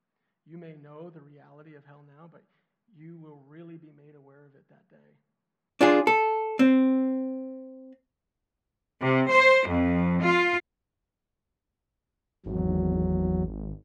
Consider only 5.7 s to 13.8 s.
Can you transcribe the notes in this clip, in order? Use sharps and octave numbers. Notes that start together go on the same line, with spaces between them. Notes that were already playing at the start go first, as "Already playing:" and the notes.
D4 F4 G#4
A4
C4
C3
C5
F2
F4
G#1 E2 F#3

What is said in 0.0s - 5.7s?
You may know the reality of hell now, but you will really be made aware of it that day